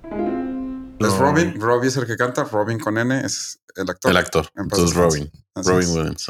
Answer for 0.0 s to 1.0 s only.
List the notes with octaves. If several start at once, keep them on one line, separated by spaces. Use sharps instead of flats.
E4
G#3
F4
C4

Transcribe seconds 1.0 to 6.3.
Es Robin. Robin es el que canta. Robin con N es el actor. El actor. Entonces Robin. Robin Williams.